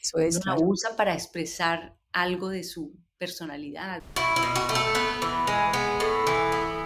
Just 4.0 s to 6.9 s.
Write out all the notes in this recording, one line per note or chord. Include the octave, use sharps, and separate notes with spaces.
E4 F#4
E4
B2
F#4
A3
A4
B3 B4
E3
G#3
B3
A2
E3
B3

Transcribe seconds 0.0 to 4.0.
Eso es. la usa para expresar algo de su personalidad,